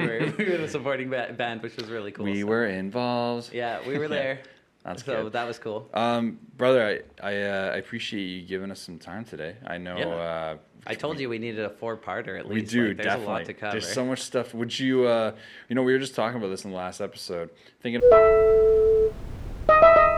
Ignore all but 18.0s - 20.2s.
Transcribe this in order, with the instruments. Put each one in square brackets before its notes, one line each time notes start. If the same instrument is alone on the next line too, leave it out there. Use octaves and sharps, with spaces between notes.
[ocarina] B4
[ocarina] A4 [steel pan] E5
[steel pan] D#5
E5
D#5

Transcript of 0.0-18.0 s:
were we were the supporting ba- band, which was really cool. we so- were involved. Yeah, we were there. That's so good. that was cool. Um, brother, I I, uh, I appreciate you giving us some time today. I know. Yeah. Uh, I told you we needed a four-parter at least. We do Like, there's definitely. a lot to cover. There's so much stuff. Would you? Uh, you know, we were just talking about this in the last episode, thinking